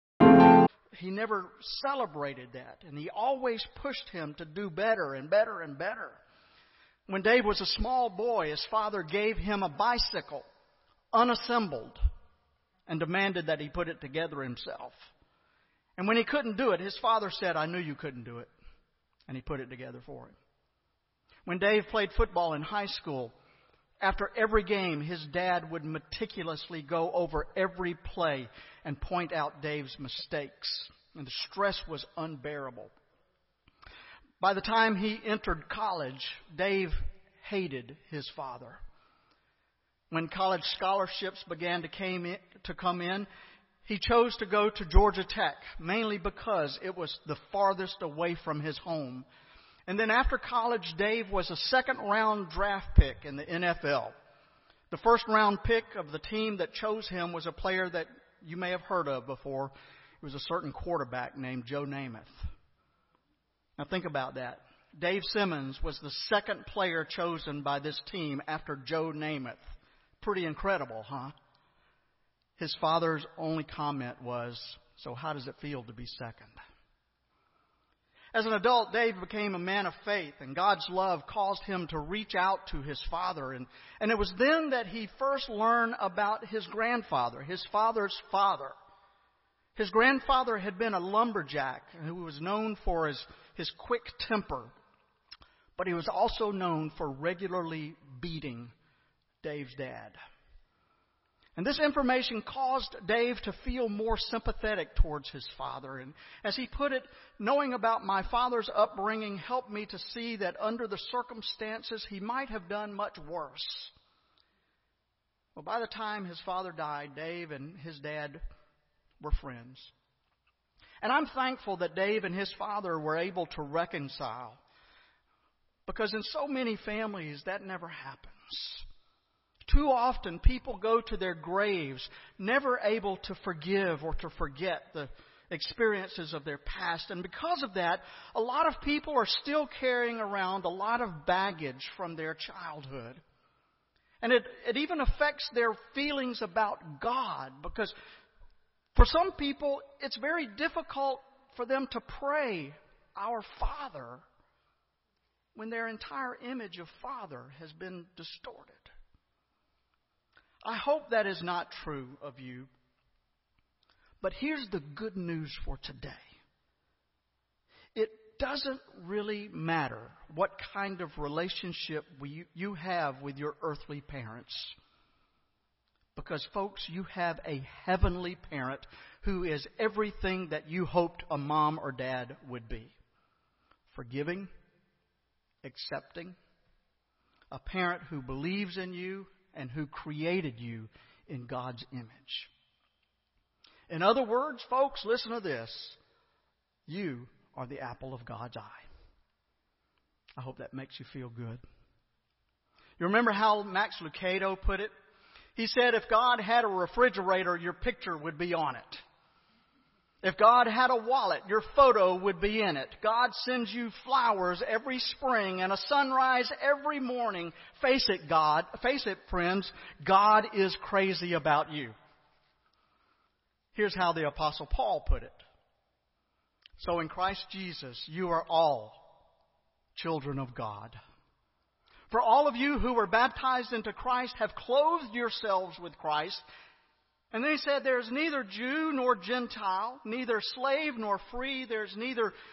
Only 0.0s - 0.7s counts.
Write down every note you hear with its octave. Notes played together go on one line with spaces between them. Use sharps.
C#3 F3 A3 C4 F5 G5
G5 A5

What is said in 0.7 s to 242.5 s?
he never celebrated that. And he always pushed him to do better and better and better. When Dave was a small boy, his father gave him a bicycle, unassembled, and demanded that he put it together himself. And when he couldn't do it, his father said, I knew you couldn't do it. And he put it together for him. When Dave played football in high school, after every game, his dad would meticulously go over every play and point out Dave's mistakes. And the stress was unbearable. By the time he entered college, Dave hated his father. When college scholarships began to, in, to come in, he chose to go to Georgia Tech, mainly because it was the farthest away from his home. And then after college, Dave was a second round draft pick in the NFL. The first round pick of the team that chose him was a player that you may have heard of before. It was a certain quarterback named Joe Namath. Now think about that. Dave Simmons was the second player chosen by this team after Joe Namath. Pretty incredible, huh? His father's only comment was, so how does it feel to be second? As an adult, Dave became a man of faith, and God's love caused him to reach out to his father. And, and it was then that he first learned about his grandfather, his father's father. His grandfather had been a lumberjack who was known for his, his quick temper, but he was also known for regularly beating Dave's dad. And this information caused Dave to feel more sympathetic towards his father. And as he put it, knowing about my father's upbringing helped me to see that under the circumstances he might have done much worse. Well, by the time his father died, Dave and his dad were friends. And I'm thankful that Dave and his father were able to reconcile. Because in so many families, that never happens. Too often, people go to their graves never able to forgive or to forget the experiences of their past. And because of that, a lot of people are still carrying around a lot of baggage from their childhood. And it, it even affects their feelings about God because for some people, it's very difficult for them to pray, Our Father, when their entire image of Father has been distorted. I hope that is not true of you. But here's the good news for today. It doesn't really matter what kind of relationship you have with your earthly parents. Because, folks, you have a heavenly parent who is everything that you hoped a mom or dad would be forgiving, accepting, a parent who believes in you and who created you in God's image. In other words, folks, listen to this. You are the apple of God's eye. I hope that makes you feel good. You remember how Max Lucado put it? He said, if God had a refrigerator, your picture would be on it. If God had a wallet, your photo would be in it. God sends you flowers every spring and a sunrise every morning. Face it, God, face it, friends, God is crazy about you. Here's how the apostle Paul put it. So in Christ Jesus, you are all children of God. For all of you who were baptized into Christ have clothed yourselves with Christ. And then he said, There's neither Jew nor Gentile, neither slave nor free, there's neither